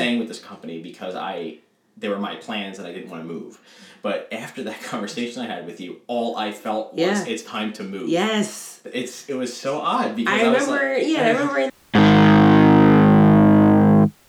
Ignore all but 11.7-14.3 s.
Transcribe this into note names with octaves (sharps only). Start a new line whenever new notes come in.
G#2 D#3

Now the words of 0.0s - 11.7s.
staying with this company because I they were my plans and I didn't want to move. But after that conversation I had with you, all I felt was Yeah. it's time to move. Yes. It's it was so odd because I I, was remember, like, yeah, I remember in